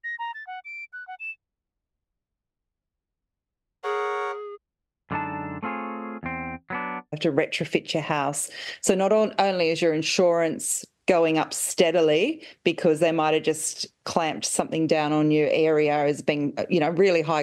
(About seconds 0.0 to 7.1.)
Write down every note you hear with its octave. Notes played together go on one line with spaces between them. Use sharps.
A#6
A#5
A6
F#5
D7
F#6
F#5
E7
G#4 A#4 C#5 F#5
F#2 D3 G#3 D4 D#4 A5
A3 C4 F4 G#4 C#5
E2 C4
F#3 B3 D4